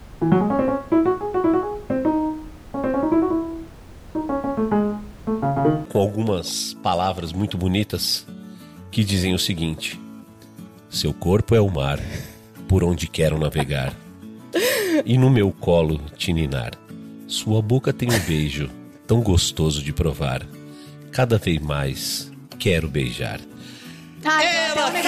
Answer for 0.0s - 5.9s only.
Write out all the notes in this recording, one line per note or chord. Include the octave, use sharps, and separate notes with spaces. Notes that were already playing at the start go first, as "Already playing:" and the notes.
E3
F#3
G#3
C#4
C4
C#4
E4
F#4
G#4
F#4
E4
F#4
G#4
C4
D#4
C#4
C4
C#4
D#4
E4
F#4
E4
D#4
C#4
C#4
A3
G#3
A3
C#3
C#3
D#3